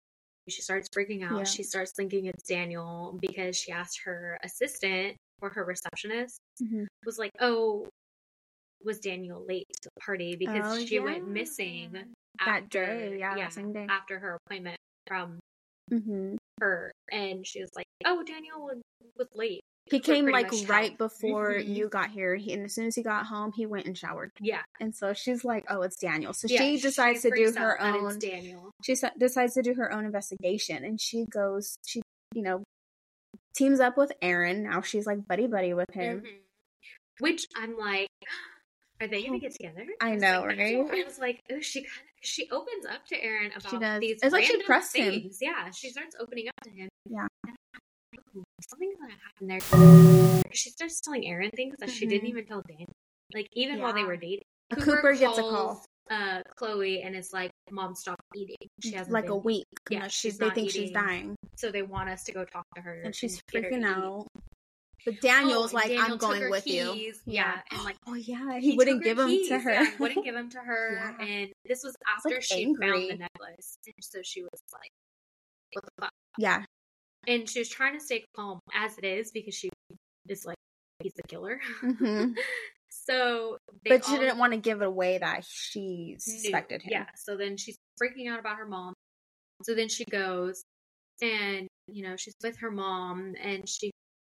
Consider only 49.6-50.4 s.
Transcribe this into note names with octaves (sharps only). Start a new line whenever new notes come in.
C3 D#3 E3 G#3 F#4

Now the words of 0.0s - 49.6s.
she starts freaking out. Yeah. She starts thinking it's Daniel because she asked her assistant or her receptionist Mhm. was like, "Oh, was Daniel late to the party because Oh, she went yeah. missing That after, day, yeah, that day. after her appointment from hmm her, and she was like, "Oh, Daniel was, was late." He came like right before Mhm. you got here. He, and as soon as he got home, he went and showered. Yeah, And so she's like, "Oh, it's Daniel." So yeah, she decides to do her own. Daniel. she s- decides to do her own investigation and she goes she you know teams up with aaron now she's like buddy buddy with him Mhm. Which I'm like, are they gonna get together? I know, like, right? I was like, oh, she kind of she opens up to Aaron about She does. these. It's like she trusts him. things. Yeah, she starts opening up to him. Yeah. Like, "Ooh, something's gonna happen there.